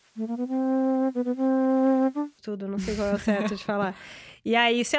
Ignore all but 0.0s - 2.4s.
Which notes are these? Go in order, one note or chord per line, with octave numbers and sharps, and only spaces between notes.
A3
A#3
B3
C4
B3
B3
C4
D4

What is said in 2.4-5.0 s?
tudo, não sei qual é o certo de falar. E aí, sei